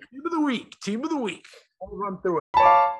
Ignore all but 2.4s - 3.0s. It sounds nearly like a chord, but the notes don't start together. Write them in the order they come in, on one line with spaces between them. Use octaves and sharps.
B5 A5 C#5 D6 F5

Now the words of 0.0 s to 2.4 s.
Team of the week. Team of the week. I'll run through